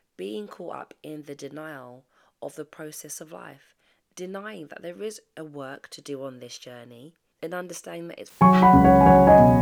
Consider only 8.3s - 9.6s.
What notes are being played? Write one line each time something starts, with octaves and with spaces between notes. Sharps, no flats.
F#3 G#5 C#6
F#5 B5
C#2
C#5 F#5
G#5
F#3 C#5 F#5
D#5 G#5
B2